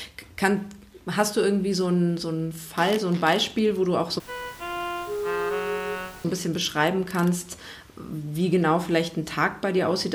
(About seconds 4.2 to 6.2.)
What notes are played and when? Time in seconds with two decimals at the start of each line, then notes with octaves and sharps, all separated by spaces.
4.28 B4
4.61 F4
5.07 G#4
5.24 F3
5.50 F#3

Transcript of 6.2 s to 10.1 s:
ein bisschen beschreiben kannst, wie genau vielleicht ein Tag bei dir aussieht?